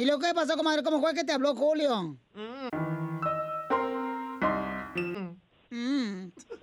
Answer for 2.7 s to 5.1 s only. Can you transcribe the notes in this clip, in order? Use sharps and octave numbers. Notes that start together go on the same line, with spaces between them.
D#3 E3
D#5 E6
C4 A#4 C6
C2 D#4 C6
F3 E7